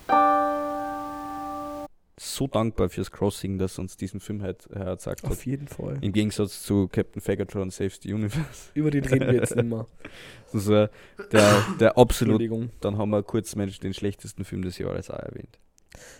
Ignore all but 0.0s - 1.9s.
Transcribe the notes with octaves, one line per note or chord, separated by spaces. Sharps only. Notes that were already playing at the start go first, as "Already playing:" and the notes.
D4 G5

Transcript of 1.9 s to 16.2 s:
so dankbar fürs Crossing, dass uns diesen Film halt äh, gezeigt hat. Auf jeden Fall. Im Gegensatz zu Captain Fagatron Saves the Universe. Über den reden wir jetzt nicht mehr. Das war der, der absolut. Entschuldigung. Dann haben wir kurz Mensch den schlechtesten Film des Jahres auch erwähnt.